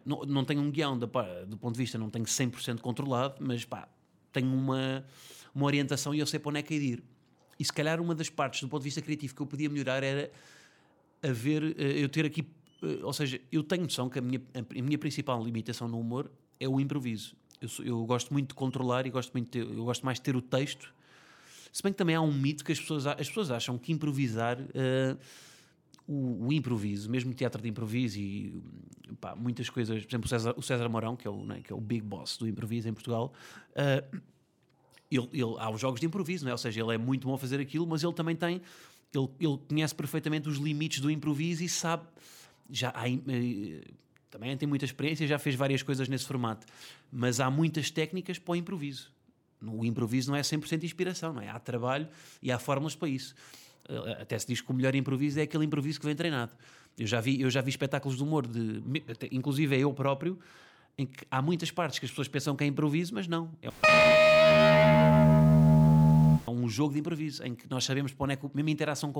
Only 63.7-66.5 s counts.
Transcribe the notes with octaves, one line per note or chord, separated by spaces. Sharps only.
D#2 D#5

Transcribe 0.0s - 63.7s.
Não, não tenho um guião do, do ponto de vista, não tenho 100% controlado, mas pá, tenho uma, uma orientação e eu sei para onde é que é ir. E se calhar uma das partes do ponto de vista criativo que eu podia melhorar era haver, eh, eu ter aqui, eh, ou seja, eu tenho noção que a minha, a minha principal limitação no humor é o improviso. Eu, eu gosto muito de controlar e gosto muito de eu gosto mais de ter o texto. Se bem que também há um mito que as pessoas, as pessoas acham que improvisar uh, o, o, improviso, mesmo teatro de improviso e pá, muitas coisas, por exemplo, o César, o César Mourão, que é o, né, que é o big boss do improviso em Portugal, uh, ele, ele, há os jogos de improviso, não é? ou seja, ele é muito bom a fazer aquilo, mas ele também tem, ele, ele conhece perfeitamente os limites do improviso e sabe, já há, eh, também tem muita experiência, já fez várias coisas nesse formato, mas há muitas técnicas para o improviso. O improviso não é 100% inspiração, não é? Há trabalho e há fórmulas para isso. Eh, até se diz que o melhor improviso é aquele improviso que vem treinado. Eu já vi, eu já vi espetáculos de humor, de, inclusive é eu próprio, em que há muitas partes que as pessoas pensam que é improviso, mas não, é